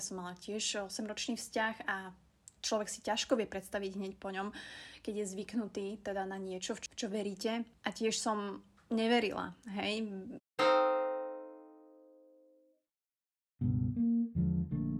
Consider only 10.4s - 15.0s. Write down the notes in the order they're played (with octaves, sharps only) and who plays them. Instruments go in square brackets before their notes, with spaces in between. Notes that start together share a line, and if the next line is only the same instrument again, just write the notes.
[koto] C4 D#4 A4 C5 F5 G5
[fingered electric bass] C#2 G2 B2
A#3
E2 D3 F3 G#3
A#1 A#2 D3 A3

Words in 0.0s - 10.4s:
Ja som mala tiež 8-ročný vzťah a človek si ťažko vie predstaviť hneď po ňom, keď je zvyknutý teda na niečo, v čo veríte. A tiež som neverila, hej.